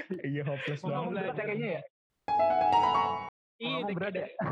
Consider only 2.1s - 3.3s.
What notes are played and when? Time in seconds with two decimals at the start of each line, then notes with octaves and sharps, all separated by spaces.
2.28 G#5
2.39 E5
2.50 F#5
2.61 G#5
2.72 A#5
2.83 B5
2.95 C#6